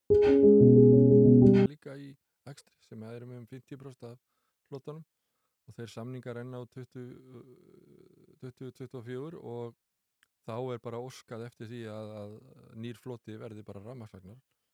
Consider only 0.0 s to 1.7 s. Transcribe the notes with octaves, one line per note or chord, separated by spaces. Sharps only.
G#4
C#4
G#3
B2
G#4
C#4
G#3
B2
G3